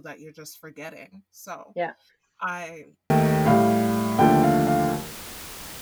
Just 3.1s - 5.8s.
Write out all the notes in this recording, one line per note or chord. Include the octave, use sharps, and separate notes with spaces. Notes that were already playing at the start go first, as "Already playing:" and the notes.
Already playing: D#2 D#3 A3 G5
A2 G3 F5
D#2 D3 F3 A3 G5
F5
F5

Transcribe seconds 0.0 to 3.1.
that you're just forgetting. So yeah, I